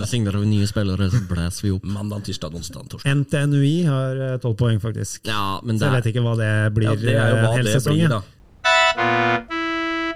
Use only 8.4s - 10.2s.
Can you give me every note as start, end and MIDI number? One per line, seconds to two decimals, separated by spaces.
8.64 8.90 76
8.64 8.90 78
8.64 8.90 83
8.64 8.90 88
8.64 8.90 90
8.64 8.90 93
8.97 9.35 46
8.97 9.35 59
8.97 9.35 65
9.50 10.11 64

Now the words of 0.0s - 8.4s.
Signerer vi nye spillere, så blæser vi opp. Mandag, tirsdag, onsdag, torsdag. NTNUI har eh, tolv poeng, faktisk. Ja, men Så jeg vet ikke hva det blir Ja, det er jo eh, hva hel det blir, da.